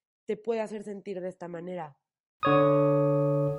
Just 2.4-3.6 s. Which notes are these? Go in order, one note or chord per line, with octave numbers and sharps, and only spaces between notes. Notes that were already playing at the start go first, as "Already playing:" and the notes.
D3 C#5 D#6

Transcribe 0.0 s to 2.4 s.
te puede hacer sentir de esta manera?